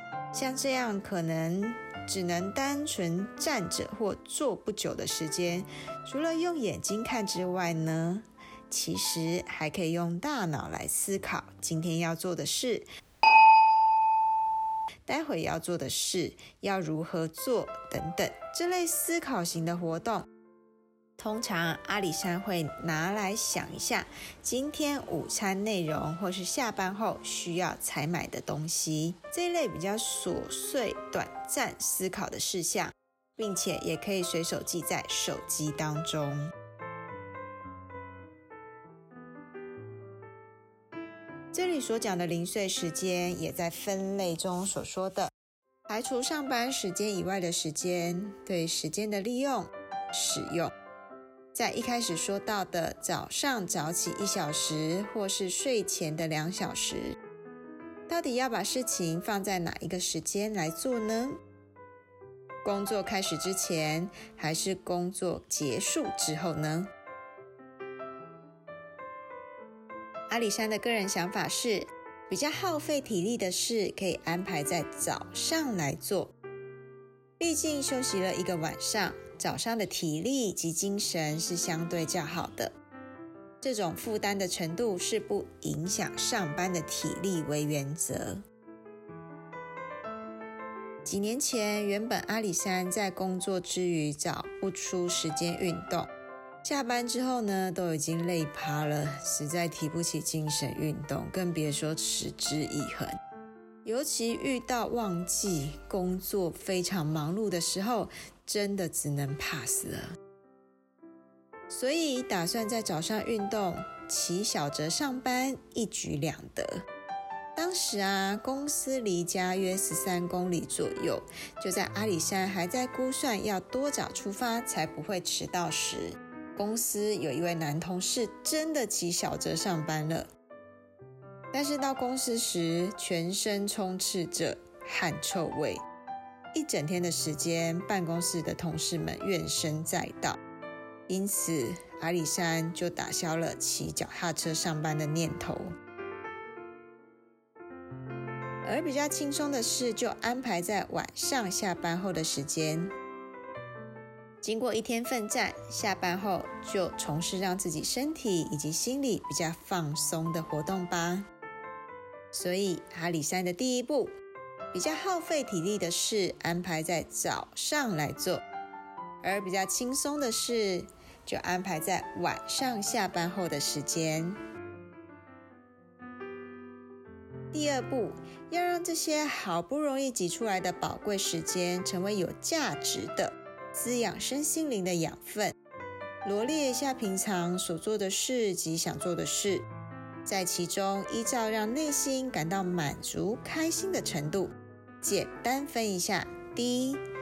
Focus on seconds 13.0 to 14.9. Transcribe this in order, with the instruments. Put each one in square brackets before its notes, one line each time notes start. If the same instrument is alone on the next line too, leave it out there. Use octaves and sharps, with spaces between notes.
[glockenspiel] A5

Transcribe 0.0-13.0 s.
像这样可能只能单纯站着或坐不久的时间，除了用眼睛看之外呢？其实还可以用大脑来思考今天要做的事，